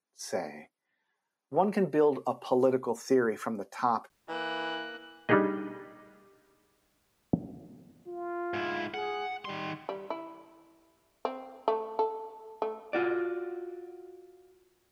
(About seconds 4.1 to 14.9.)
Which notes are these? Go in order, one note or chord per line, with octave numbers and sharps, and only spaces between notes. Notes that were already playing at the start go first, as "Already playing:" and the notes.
E3 A#3 F#6
G3 D4 D#4 G4 G#4 D#5
F4
G#2 E4
G#4 F#5
D#3 G3 C6
G3
E4
C4
A3
A4
A3
F4 F#4 D5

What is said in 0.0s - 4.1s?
say one can build a political theory from the top